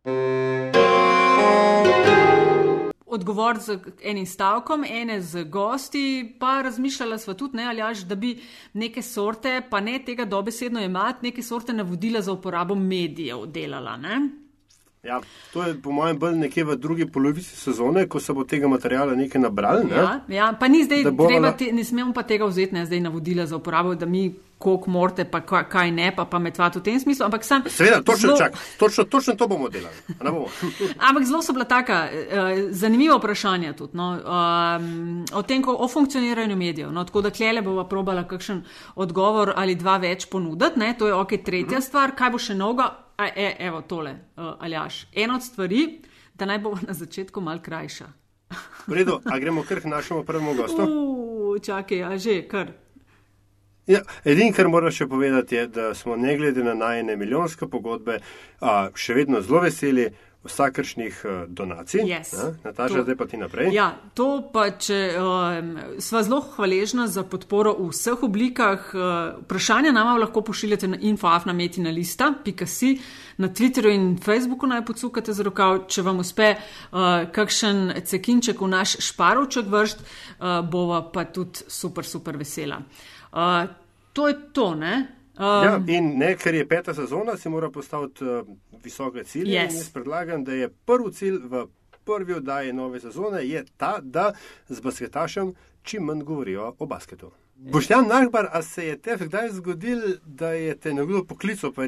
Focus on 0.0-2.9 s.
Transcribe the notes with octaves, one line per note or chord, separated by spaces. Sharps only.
C3
F#3 A#3 C4
G#3
F#4 C5
F2 D#3 G4 G#4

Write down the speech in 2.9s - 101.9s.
Odgovor z enim stavkom, ene z gosti, pa razmišljala sva tudi, ne, aljaž, da bi neke sorte, pa ne tega dobesedno imati, neke sorte navodila za uporabo medijev delala. Ne? Ja, to je po mojem bolj nekje v drugi polovici sezone, ko se bo tega materijala nekaj nabrali. Ne? Ja, ja, pa ni zdaj Da bova treba, te, ne smemo pa tega vzeti, ne zdaj navodila za uporabo, da mi koliko morate, pa ka- kaj ne, pa pametvati v tem smislu. Ampak, sam, Seveda, točno, zelo- čak, točno, točno to bomo delali. bomo? ampak zelo so bila taka uh, zanimiva vprašanja tudi no, um, o tem, ko, o funkcioniranju medijev. No, tako da klele bova probala kakšen odgovor ali dva več ponuditi. Ne, to je ok, tretja stvar, kaj bo še novega. A, e, evo tole, uh, Aljaš. Ena od stvari, da naj bo na začetku mal krajša. V redu, a gremo kar k našemu prvemu gostu? Uh, čakaj, a že, kar. Ja, Edino, kar moram še povedati, je, da smo ne glede na najne milijonske pogodbe a, še vedno zelo veseli vsakršnih a, donacij. Yes. A, Nataša, To- zdaj pa ti naprej. Ja, to pa če um, sva zelo hvaležna za podporo v vseh oblikah. Uh, vprašanja nama lahko pošiljate na infoafnametina.si, na Twitterju in Facebooku naj podsukate z rokav. Če vam uspe uh, kakšen cekinček v naš šparovček vršt, uh, bova pa tudi super, super vesela. Uh, to je to, ne? Um, Ja, in ne, ker je peta sezona, si mora postaviti uh, visoke cilje. Yes. Jaz predlagam, da je prvi cilj v prvi oddaji nove sezone je ta, da z basketašem čim manj govorijo o basketu. Boštjan Nahbar, a se je te kdaj zgodil, da je te nekdo poklical pa je